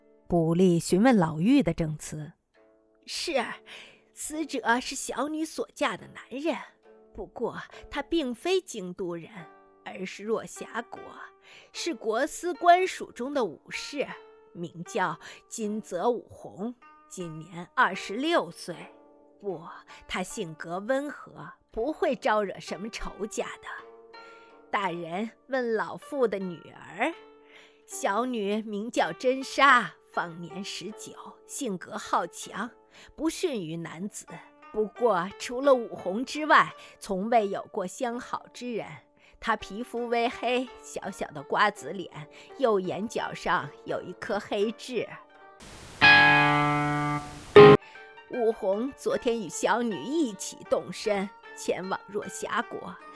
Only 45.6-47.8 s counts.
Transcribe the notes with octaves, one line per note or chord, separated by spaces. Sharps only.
D3 G#5
C#2 D#3 C4 G#4